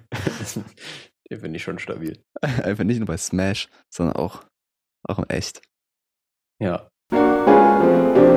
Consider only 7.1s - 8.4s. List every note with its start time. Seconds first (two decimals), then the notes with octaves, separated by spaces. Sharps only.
7.12 F#3 A#3 D4 F#4
7.47 G#3 C#4 F4 G#4 B4
7.80 F3 A3 C4
8.15 C3 F3 A#3 D4 G4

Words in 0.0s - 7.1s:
Den finde ich schon stabil. Einfach nicht nur bei Smash, sondern auch, auch im Echt. Ja.